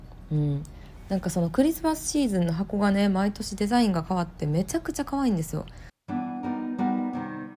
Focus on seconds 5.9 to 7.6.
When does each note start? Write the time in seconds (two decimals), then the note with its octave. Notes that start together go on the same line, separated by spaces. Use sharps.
6.08 E3 G3 B3 D4
6.43 G3 B3 D#4 F#4 A#4
6.78 G3 B3 D#4 F#4 A#4
7.13 C3 D#3 G3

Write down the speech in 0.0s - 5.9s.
うん、なんかそのクリスマスシーズンの箱がね毎年デザインが変わってめちゃくちゃ可愛いんですよ。